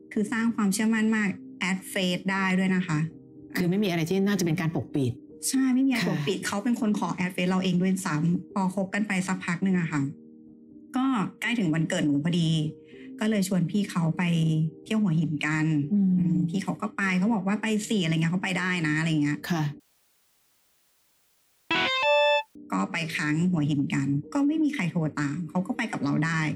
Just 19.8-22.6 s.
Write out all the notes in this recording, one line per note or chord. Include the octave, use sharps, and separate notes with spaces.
E4 F#4
C5
D5 A5